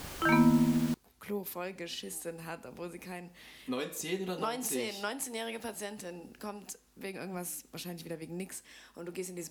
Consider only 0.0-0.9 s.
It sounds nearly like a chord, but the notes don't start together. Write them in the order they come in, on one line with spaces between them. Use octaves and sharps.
E4 D#3 A#3 B3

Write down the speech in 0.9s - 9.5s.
Klo vollgeschissen hat, obwohl sie kein 19 oder 90? 19, 19-jährige Patientin kommt wegen irgendwas, wahrscheinlich wieder wegen nix, und du gehst in dieses